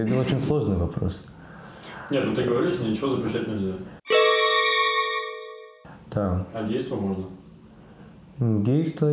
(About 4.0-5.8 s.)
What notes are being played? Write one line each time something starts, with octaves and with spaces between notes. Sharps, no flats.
A4 B4 D#5 C#6 D6 A#6